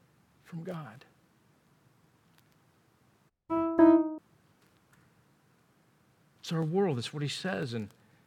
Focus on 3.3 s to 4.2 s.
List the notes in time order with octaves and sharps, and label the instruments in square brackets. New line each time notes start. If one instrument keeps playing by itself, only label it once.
[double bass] E4
[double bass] D#4 [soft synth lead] E4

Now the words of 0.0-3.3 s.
from God.